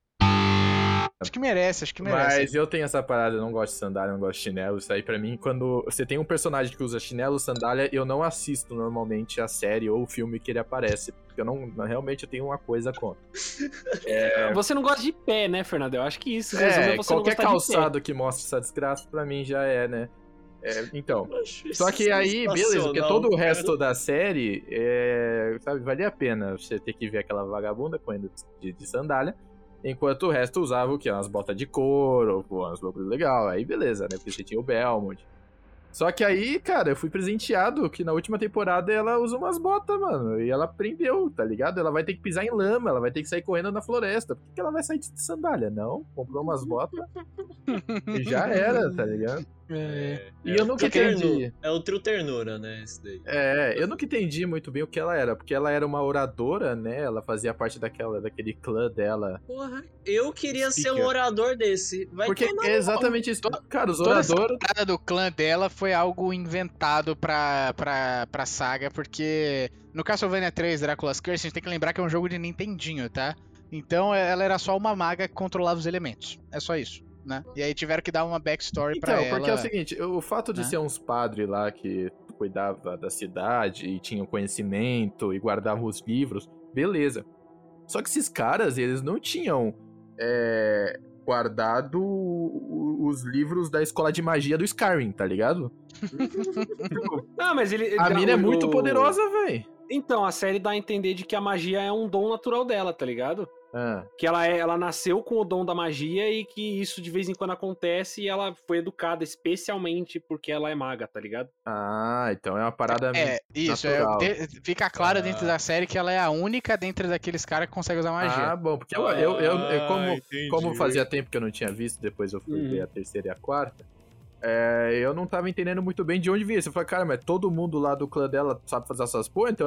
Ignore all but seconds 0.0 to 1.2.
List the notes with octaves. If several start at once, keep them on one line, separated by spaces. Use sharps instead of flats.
G2 G4 A4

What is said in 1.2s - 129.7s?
acho que merece, acho que merece. Mas eu tenho essa parada, eu não gosto de sandália, não gosto de chinelo. Isso aí pra mim, quando você tem um personagem que usa chinelo, sandália, eu não assisto normalmente a série ou o filme que ele aparece. Porque eu não. Realmente eu tenho uma coisa contra. Você não gosta de pé, né, Fernando? Eu acho que isso É, qualquer calçado que mostre essa desgraça, pra mim já é, né? É, então. Só que aí, beleza, porque todo o cara. resto da série, é, sabe, valia a pena você ter que ver aquela vagabunda correndo de, de sandália, enquanto o resto usava o quê? Umas botas de couro, pô, umas bagulho legal, aí beleza, né? Porque você tinha o Belmont. Só que aí, cara, eu fui presenteado que na última temporada ela usa umas botas, mano, e ela aprendeu, tá ligado? Ela vai ter que pisar em lama, ela vai ter que sair correndo na floresta. Por que, que ela vai sair de sandália? Não, comprou umas botas e já era, tá ligado? É. E eu nunca Trio entendi. É o trio ternura, né? Esse daí. É, eu nunca entendi muito bem o que ela era, porque ela era uma oradora, né? Ela fazia parte daquela, daquele clã dela. Porra, eu queria ser um Speaker. orador desse. Vai porque é exatamente isso. Cara, os oradores. parada do clã dela foi algo inventado pra, pra, pra saga, porque no Castlevania 3 Drácula's Curse, a gente tem que lembrar que é um jogo de Nintendinho, tá? Então ela era só uma maga que controlava os elementos. É só isso, né? E aí tiveram que dar uma backstory pra Então, ela. porque é o seguinte, o fato de né? ser uns padres lá que cuidava da cidade e tinham conhecimento e guardavam os livros, beleza. Só que esses caras, eles não tinham é, guardado os livros da escola de magia do Skyrim, tá ligado? Não, mas ele. ele A mina é muito poderosa, véi. Então, a série dá a entender de que a magia é um dom natural dela, tá ligado? Ah, Que ela, é, ela nasceu com o dom da magia e que isso de vez em quando acontece e ela foi educada especialmente porque ela é maga, tá ligado? ah, então é uma parada. É, isso. É, de- fica claro Ah. dentro da série que ela é a única dentre daqueles caras que consegue usar magia. Ah, bom, porque eu, eu, eu, eu- como, Ah, como fazia tempo que eu não tinha visto, depois eu fui Uhum. ver a terceira e a quarta, é, eu não tava entendendo muito bem de onde vinha. Eu falei, cara, mas todo mundo lá do clã dela sabe fazer essas porra, então